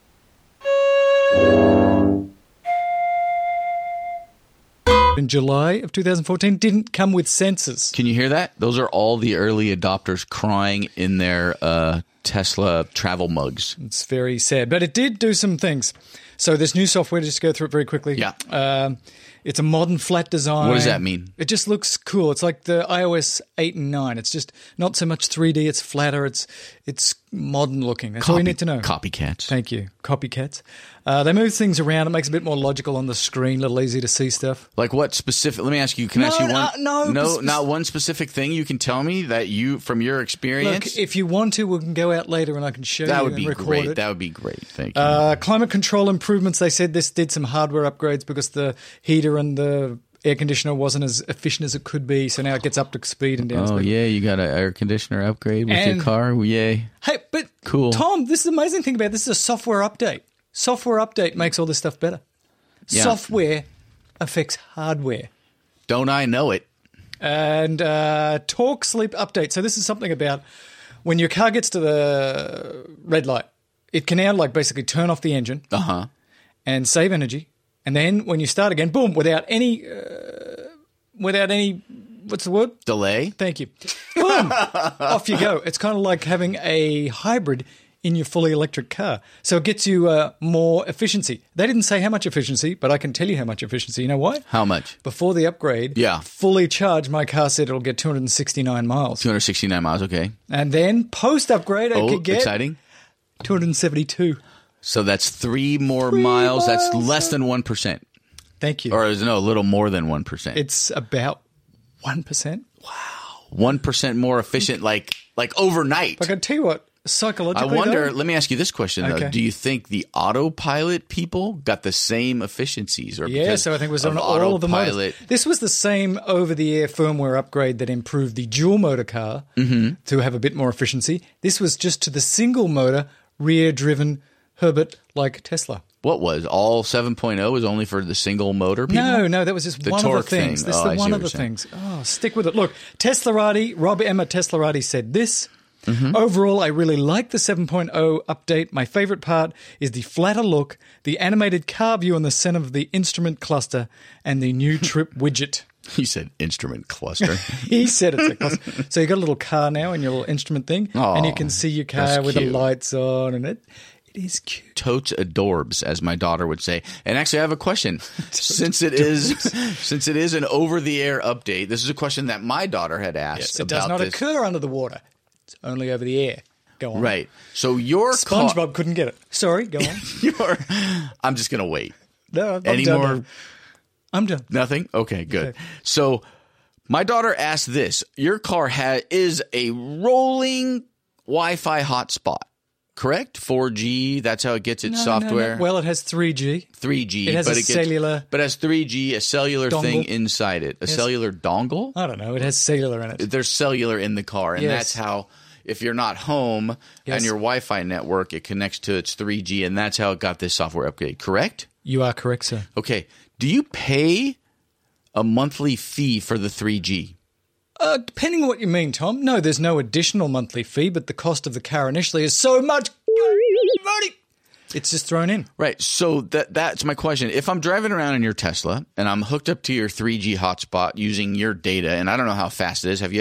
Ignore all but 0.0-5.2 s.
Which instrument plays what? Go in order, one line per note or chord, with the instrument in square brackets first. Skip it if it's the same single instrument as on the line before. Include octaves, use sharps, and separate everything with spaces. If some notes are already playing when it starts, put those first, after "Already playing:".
[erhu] C#5
[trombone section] E2 G2
[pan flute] F5
[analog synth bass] D2 [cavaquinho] B4 C5 D#6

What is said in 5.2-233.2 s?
in July of 2014, didn't come with sensors. Can you hear that? Those are all the early adopters crying in their uh, Tesla travel mugs. It's very sad, but it did do some things. So this new software, just go through it very quickly. Yeah. Um, it's a modern flat design. What does that mean? It just looks cool. It's like the iOS eight and nine. It's just not so much 3D. It's flatter. It's it's modern looking. That's all you need to know. Copycats. Thank you. Copycats. Uh, they move things around. It makes it a bit more logical on the screen. A little easier to see stuff. Like what specific? Let me ask you. Can I No, ask you no, one? no, no, spec- not one specific thing you can tell me that you, from your experience, Look, if you want to, we can go out later and I can show that you That would be great. it. That would be great. Thank you. Uh, climate control improvements. They said this did some hardware upgrades because the heater and the air conditioner wasn't as efficient as it could be. So now it gets up to speed and down oh speed. yeah, you got an air conditioner upgrade with And- your car. Yay! Hey, but Cool. Tom, this is the amazing thing about this is a software update. Software update makes all this stuff better. Yeah. Software affects hardware. Don't I know it? And uh, talk sleep update. So this is something about when your car gets to the red light, it can now like basically turn off the engine Uh huh. and save energy. And then when you start again, boom, without any, uh, without any, what's the word? Delay. Thank you. Boom, off you go. It's kind of like having a hybrid in your fully electric car. So it gets you uh, more efficiency. They didn't say how much efficiency, but I can tell you how much efficiency. You know why? How much? Before the upgrade, Yeah. fully charged, my car said it'll get 269 miles. Two hundred sixty-nine miles. Okay. And then post upgrade, I Oh, could get exciting. 272. So that's three more Three miles. That's less than one percent, Thank you. or is no, a little more than one percent. It's about 1%. Wow. One percent more efficient, like like overnight. I can tell you what, I wonder. though- Let me ask you this question though: Okay. Do you think the autopilot people got the same efficiencies? Or Yeah, so I think it was on all of the motors. autopilot? This was the same over-the-air firmware upgrade that improved the dual motor car Mm-hmm. to have a bit more efficiency. This was just to the single motor rear-driven Herbert like Tesla. What was all 7.0 was only for the single motor people? No, no, that was just The one of the torque things. thing. This Oh, is the one of the saying. things. Oh, stick with it. Look, Teslarati, Rob Emma Teslarati said this. Mm-hmm. Overall, I really like the 7.0 update. My favorite part is the flatter look, the animated car view in the center of the instrument cluster, and the new trip widget. He said instrument cluster. He said it's a cluster. So you got a little car now in your little instrument thing, and you can see your car with the lights on, and it it is cute. Totes adorbs, as my daughter would say. And actually, I have a question. since it is since it is an over the air update, this is a question that my daughter had asked Yes, it does not this. occur under the water. It's only over the air. Go on. Right. So your car- SpongeBob couldn't get it. Sorry, go on. your I'm just gonna wait. No, I'm Any done more? now. I'm done. Nothing. Okay, good. Okay. So My daughter asked this: Your car ha- is a rolling Wi-Fi hotspot, correct? 4G. That's how it gets its No, no, no. software. Well, it has 3G. 3G. It has but a it gets, cellular but it has 3G, a cellular thing inside it, a cellular dongle. I don't know. It has cellular in it. There's cellular in the car, and Yes. that's how. If you're not home Yes. and your Wi-Fi network, it connects to its 3G, and that's how it got this software upgrade. Correct? You are correct, sir. Okay. Do you pay a monthly fee for the 3G? Uh, depending on what you mean, Tom. No, there's no additional monthly fee, but the cost of the car initially is so much money. It's just thrown in. Right. So that that's my question. If I'm driving around in your Tesla and I'm hooked up to your 3G hotspot using your data, and I don't know how fast it is. Have you